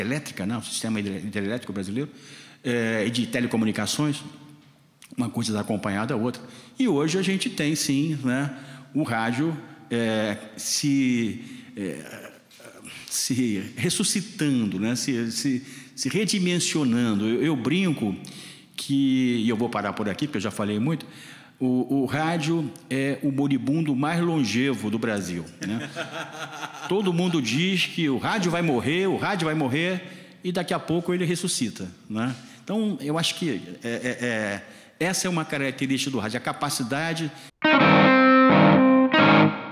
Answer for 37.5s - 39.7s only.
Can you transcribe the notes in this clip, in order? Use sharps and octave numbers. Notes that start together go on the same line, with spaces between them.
D#4
C#4
G2 D#3 C4
G2 D#3
D#4
G#2 D#3 C#4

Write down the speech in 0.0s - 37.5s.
elétrica, né, o sistema hidrelétrico brasileiro uh, e de telecomunicações, uma coisa acompanhada a outra. E hoje a gente tem sim, né, o rádio se se ressuscitando, né, se, se, se redimensionando. Eu, eu brinco que, e eu vou parar por aqui, porque eu já falei muito, o, o rádio é o moribundo mais longevo do Brasil. Né? Todo mundo diz que o rádio vai morrer, o rádio vai morrer, e daqui a pouco ele ressuscita. Né? Então, eu acho que é, é, é, essa é uma característica do rádio, a capacidade